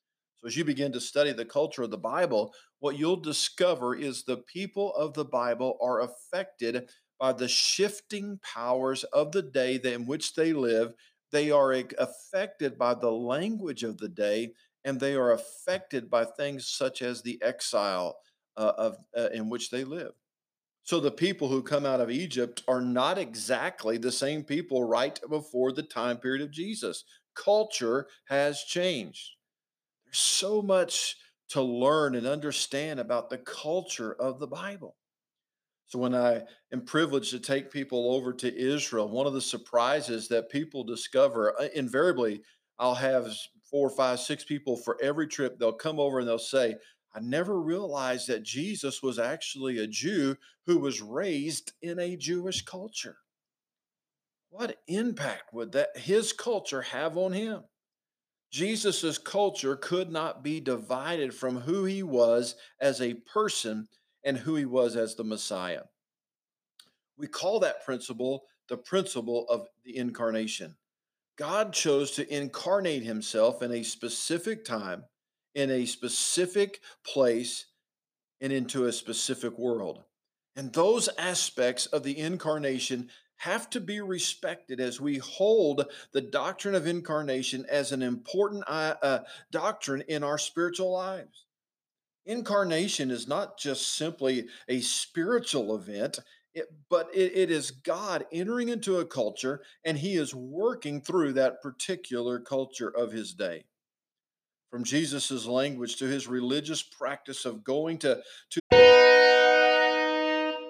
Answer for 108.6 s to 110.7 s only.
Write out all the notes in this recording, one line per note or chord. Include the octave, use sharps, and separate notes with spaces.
D#4 B4 F#5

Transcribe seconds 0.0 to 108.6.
So, as you begin to study the culture of the Bible, what you'll discover is the people of the Bible are affected by the shifting powers of the day in which they live. They are affected by the language of the day, and they are affected by things such as the exile uh, of uh, in which they live. So the people who come out of Egypt are not exactly the same people right before the time period of Jesus. Culture has changed. There's so much to learn and understand about the culture of the Bible. So when I am privileged to take people over to Israel, one of the surprises that people discover uh, invariably, I'll have four, five, six people for every trip. They'll come over and they'll say, I never realized that Jesus was actually a Jew who was raised in a Jewish culture. What impact would that his culture have on him? Jesus' culture could not be divided from who he was as a person and who he was as the Messiah. We call that principle the principle of the incarnation. God chose to incarnate himself in a specific time in a specific place and into a specific world. And those aspects of the incarnation have to be respected as we hold the doctrine of incarnation as an important uh, uh, doctrine in our spiritual lives. Incarnation is not just simply a spiritual event, it, but it, it is God entering into a culture and he is working through that particular culture of his day from Jesus's language to his religious practice of going to, to